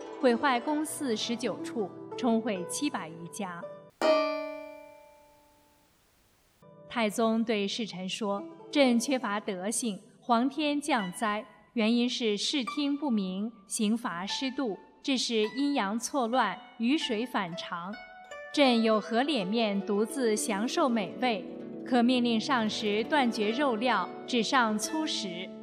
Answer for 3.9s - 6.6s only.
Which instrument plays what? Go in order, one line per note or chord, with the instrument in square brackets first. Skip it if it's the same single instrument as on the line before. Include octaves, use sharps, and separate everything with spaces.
[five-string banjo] D4 D#5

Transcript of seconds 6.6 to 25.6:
太宗对侍臣说：“朕缺乏德性，皇天降灾，原因是视听不明，刑罚失度，致使阴阳错乱，雨水反常。”朕有何脸面独自享受美味？可命令上食断绝肉料，只上粗食。